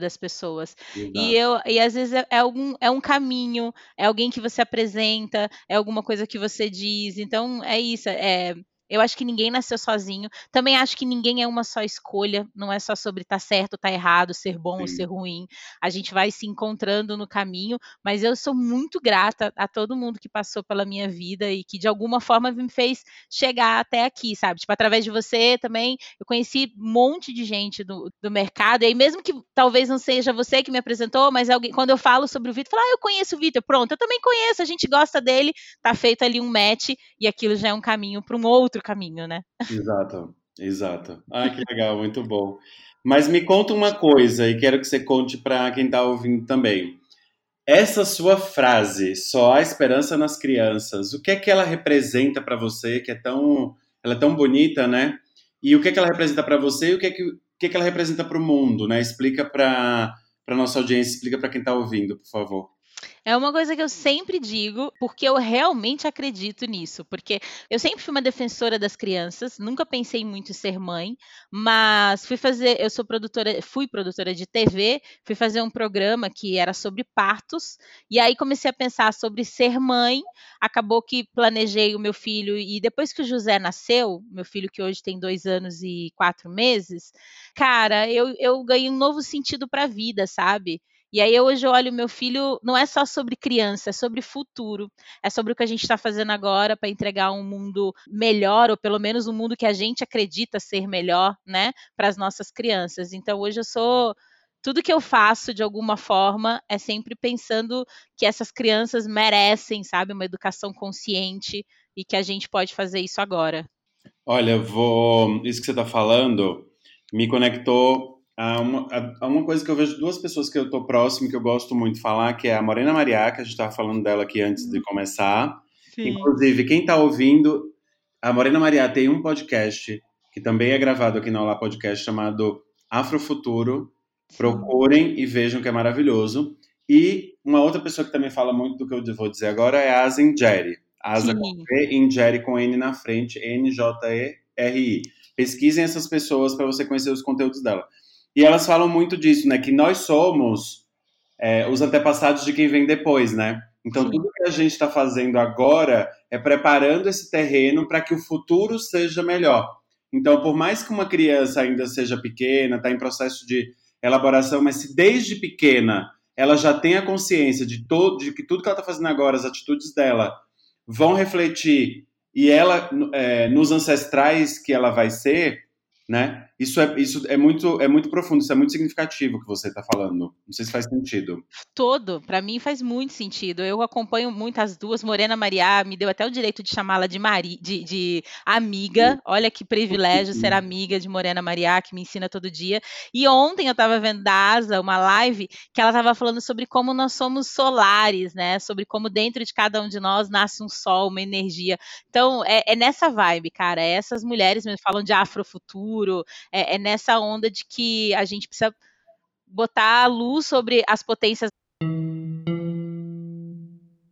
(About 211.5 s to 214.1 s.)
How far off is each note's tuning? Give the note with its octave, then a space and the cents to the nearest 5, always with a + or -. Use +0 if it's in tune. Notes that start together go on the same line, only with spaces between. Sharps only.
E3 -45
E3 +40